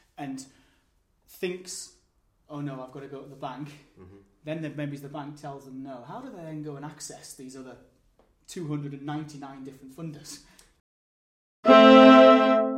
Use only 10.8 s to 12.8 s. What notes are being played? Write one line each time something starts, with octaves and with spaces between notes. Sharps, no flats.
A3 C4 E5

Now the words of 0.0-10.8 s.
and thinks, oh no, I've got to go to the bank, mm-hmm. then maybe the bank tells them no, how do they then go and access these other 299 different funders?